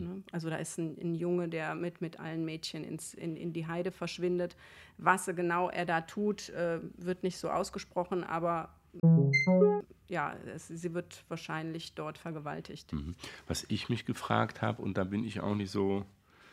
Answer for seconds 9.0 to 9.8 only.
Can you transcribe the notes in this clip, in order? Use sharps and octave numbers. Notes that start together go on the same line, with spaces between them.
E3
C#3
C7
F#3
G#4